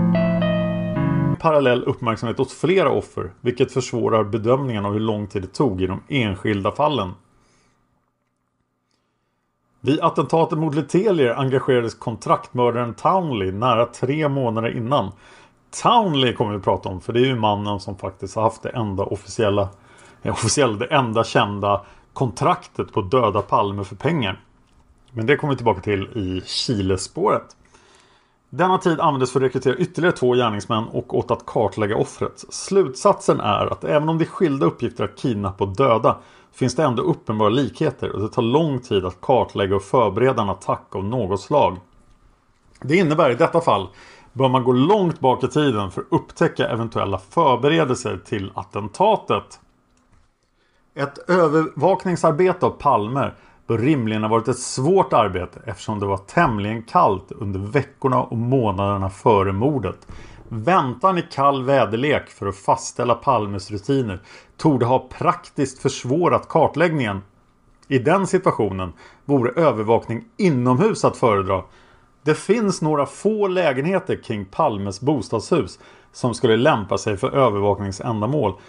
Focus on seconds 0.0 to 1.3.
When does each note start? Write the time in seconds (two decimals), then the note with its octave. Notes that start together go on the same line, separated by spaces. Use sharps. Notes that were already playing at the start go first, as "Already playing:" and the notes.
Already playing: A2 F3
0.15 E5
0.42 D#5
0.96 F#2 C#3 E3